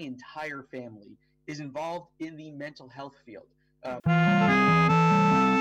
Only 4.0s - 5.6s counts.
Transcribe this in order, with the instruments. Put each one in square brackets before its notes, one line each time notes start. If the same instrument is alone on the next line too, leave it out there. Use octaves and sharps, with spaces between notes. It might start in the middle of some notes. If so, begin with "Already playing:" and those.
[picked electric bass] E3 [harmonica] F4
[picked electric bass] G3
[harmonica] A4
[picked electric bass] C4 [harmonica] G#4
[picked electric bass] E3
[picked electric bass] E3 [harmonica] A4
[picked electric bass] G3
C4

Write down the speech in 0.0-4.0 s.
entire family is involved in the mental health field. Uh,